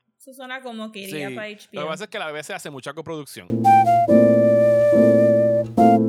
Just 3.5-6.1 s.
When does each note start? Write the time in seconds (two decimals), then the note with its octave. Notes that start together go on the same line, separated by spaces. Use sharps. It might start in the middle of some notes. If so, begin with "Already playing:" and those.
Already playing: A#2 A3 C4 E4
3.65 G5
3.86 F5
4.08 A#2 A3 C4 E4 D5
4.92 A#2 A3 C4 E4
5.77 A#2 A3 C4 E4 F5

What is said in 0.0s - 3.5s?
Eso suena como que Sí. iría para Lo HBO. que pasa es que la BBC hace mucha coproducción.